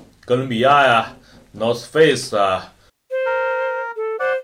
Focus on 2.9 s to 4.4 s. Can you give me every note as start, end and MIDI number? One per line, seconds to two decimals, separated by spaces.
3.11 3.81 72
3.26 3.91 70
3.96 4.19 69
4.19 4.36 72
4.19 4.33 74
4.19 4.33 78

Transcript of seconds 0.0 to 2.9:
哥伦比亚呀，North Face 啊。